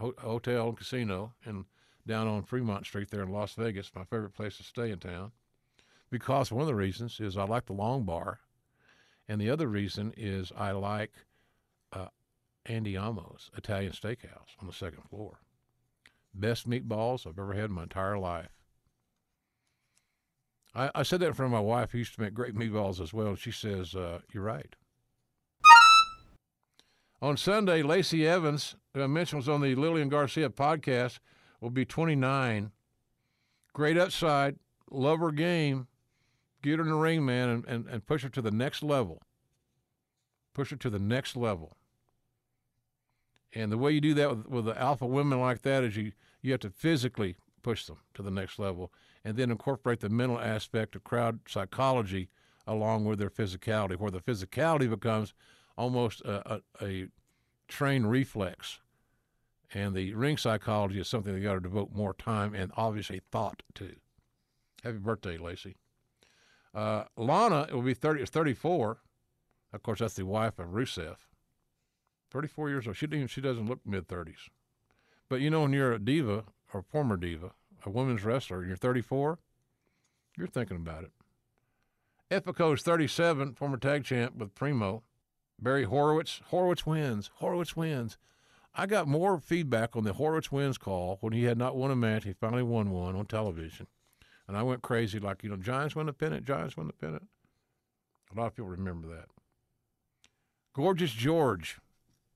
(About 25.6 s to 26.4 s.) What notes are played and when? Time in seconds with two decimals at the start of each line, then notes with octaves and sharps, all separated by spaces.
25.65 D#6
25.70 A#5
25.75 F6
25.80 E6